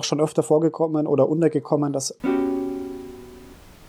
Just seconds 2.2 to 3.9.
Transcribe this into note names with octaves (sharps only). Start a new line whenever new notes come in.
B3 C#4 F#4 G4